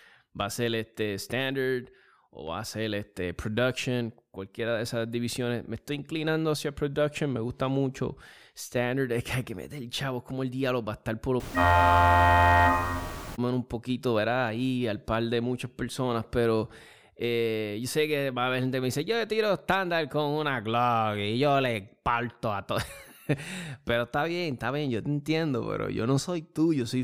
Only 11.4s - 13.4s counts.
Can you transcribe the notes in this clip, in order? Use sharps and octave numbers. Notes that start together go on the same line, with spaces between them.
F2 D#5